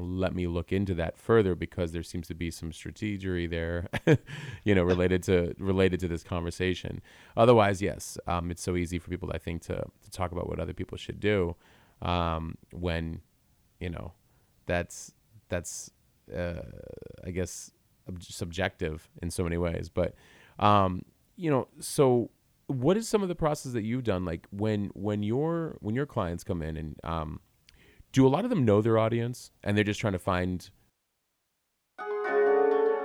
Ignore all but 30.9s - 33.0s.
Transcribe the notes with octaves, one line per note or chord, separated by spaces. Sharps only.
G#4 F#5
C6
C#3 G#3 F4 F#4
D3
A3
C#4